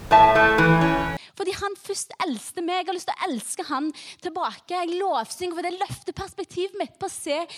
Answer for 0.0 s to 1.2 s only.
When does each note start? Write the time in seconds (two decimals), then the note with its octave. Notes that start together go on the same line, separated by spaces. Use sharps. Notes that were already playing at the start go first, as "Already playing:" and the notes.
0.11 A2 E5 A5
0.35 A3
0.58 E3
0.81 C#4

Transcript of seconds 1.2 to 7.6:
fordi han først eldste meg. Jeg har lyst til å elske han tilbake. Jeg lovsynger for det løfter perspektivet mitt på å se